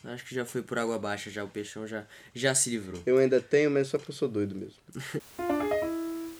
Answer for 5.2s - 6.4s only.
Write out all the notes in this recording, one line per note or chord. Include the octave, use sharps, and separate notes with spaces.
F4
D4
G#4
D#5
E4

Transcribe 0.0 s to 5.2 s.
acho que já foi por água abaixo, já o Peixão já, já se livrou. Eu ainda tenho, mas só porque eu sou doido mesmo.